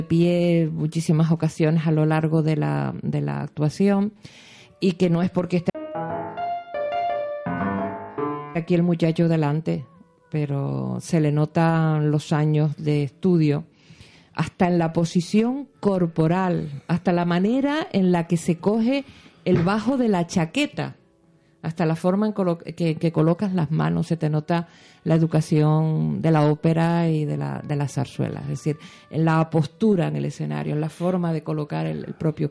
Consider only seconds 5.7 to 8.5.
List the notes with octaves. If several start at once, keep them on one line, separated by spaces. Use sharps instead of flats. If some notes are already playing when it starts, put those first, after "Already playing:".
D#4
E3
G#1
F5
D5
F5
D5
F2
G2
G#1
D3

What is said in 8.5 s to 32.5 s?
aquí el muchacho delante, pero se le notan los años de estudio, hasta en la posición corporal, hasta la manera en la que se coge el bajo de la chaqueta hasta la forma en colo- que, que colocas las manos, se te nota la educación de la ópera y de la, de la zarzuela. Es decir, en la postura en el escenario, en la forma de colocar el, el propio